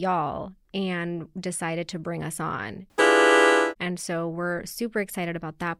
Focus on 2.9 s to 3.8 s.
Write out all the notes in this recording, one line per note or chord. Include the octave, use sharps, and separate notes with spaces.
D4 E4 F4 G4 G#4 B4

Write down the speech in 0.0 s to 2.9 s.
y'all and decided to bring us on.